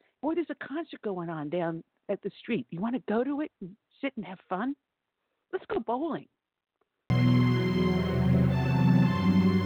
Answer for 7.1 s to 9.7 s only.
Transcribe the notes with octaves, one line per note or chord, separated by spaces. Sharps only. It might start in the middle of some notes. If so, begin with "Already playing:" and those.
Already playing: E2 B2 F#3 C6
E2 C3 F#3
A5
G2 F#3 C6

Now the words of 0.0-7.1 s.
Boy, there's a concert going on down at the street. You want to go to it and sit and have fun? Let's go bowling.